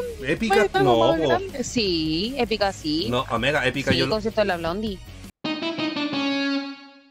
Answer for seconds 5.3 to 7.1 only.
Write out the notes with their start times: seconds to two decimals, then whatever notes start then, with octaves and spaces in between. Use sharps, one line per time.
5.45 D#4
5.62 E4
5.79 D#4
5.96 D4
6.13 C#4